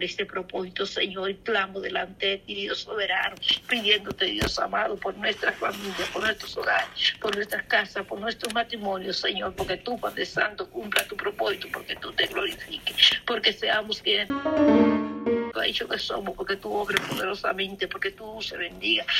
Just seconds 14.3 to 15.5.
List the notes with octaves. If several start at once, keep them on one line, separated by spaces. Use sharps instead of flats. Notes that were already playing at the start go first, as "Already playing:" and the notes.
Already playing: C#4
D#4
D4
A3
A#3
A3
A#3